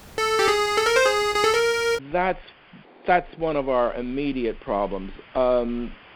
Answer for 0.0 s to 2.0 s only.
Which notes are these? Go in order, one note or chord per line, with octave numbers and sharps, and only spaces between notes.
A4
G4
G#4
A4
A#4
C5
G#4
G#4
A4
A#4